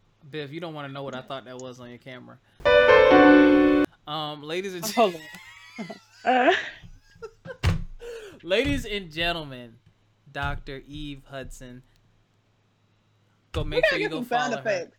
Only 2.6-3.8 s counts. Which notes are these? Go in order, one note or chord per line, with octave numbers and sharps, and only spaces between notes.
B4 D5
A4 C5
D4 F#4